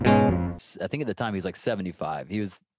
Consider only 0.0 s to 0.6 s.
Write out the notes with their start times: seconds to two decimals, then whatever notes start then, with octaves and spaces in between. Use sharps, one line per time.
0.01 A#2
0.05 G#2 B2 G#3 C#4
0.28 F2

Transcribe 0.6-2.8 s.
I think at the time he was like 75. He was